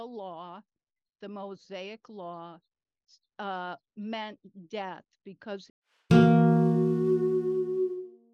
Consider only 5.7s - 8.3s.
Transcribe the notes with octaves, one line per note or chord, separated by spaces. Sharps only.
E3 A#3 F#4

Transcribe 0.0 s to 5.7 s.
law, the Mosaic law, uh, meant death because